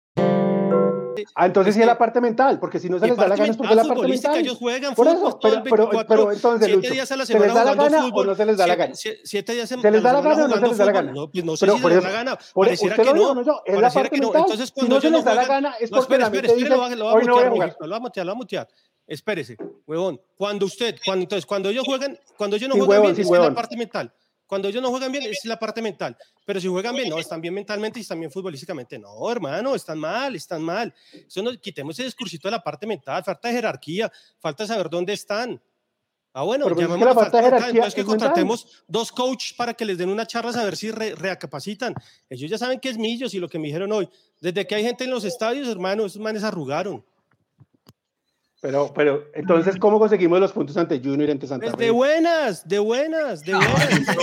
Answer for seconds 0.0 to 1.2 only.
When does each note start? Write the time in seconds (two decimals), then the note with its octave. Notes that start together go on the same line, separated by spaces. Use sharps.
0.17 D3 F3 G3
0.71 F#4 B4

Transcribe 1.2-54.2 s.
Ah, entonces sí es la parte mental, porque si no se les da la gana es porque es la parte mental. Ellos juegan Por eso, pero, pero, pero, entonces, siete días a la semana ¿se les da la gana o no se les da la gana? Siete, días ¿Se les da la gana o no se les da la gana? No, pues no sé si se les da la gana. Pareciera que no. no es la parte mental. Entonces, cuando no se les da la gana es porque la mente dice, hoy no voy a jugar. Lo va a mutear, lo va a mutear. Espérese, huevón. Cuando usted, cuando, entonces, cuando ellos juegan, cuando ellos no juegan bien, es la parte mental. Cuando ellos no juegan bien, es la parte mental. Pero si juegan bien, no, están bien mentalmente y están bien futbolísticamente. No, hermano, están mal, están mal. Eso no, quitemos ese discursito de la parte mental, falta de jerarquía, falta de saber dónde están. Ah, bueno, ya es que la falta de jerarquía es que contratemos dos coaches para que les den una charla a ver si recapacitan. Ellos ya saben que es Millos y lo que me dijeron hoy. Desde que hay gente en los estadios, hermano, esos manes arrugaron. Pero, pero, entonces, ¿cómo conseguimos los puntos ante Junior y ante Santa Fe? De buenas, de buenas, de buenas.